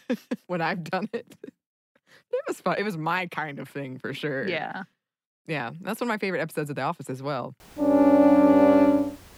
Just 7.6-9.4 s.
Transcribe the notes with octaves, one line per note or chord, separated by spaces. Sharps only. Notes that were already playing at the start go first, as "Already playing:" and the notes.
G2 C#4 D4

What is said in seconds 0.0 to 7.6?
when I've done it. It was fun. It was my kind of thing for sure. Yeah. Yeah. That's one of my favorite episodes of The Office as well.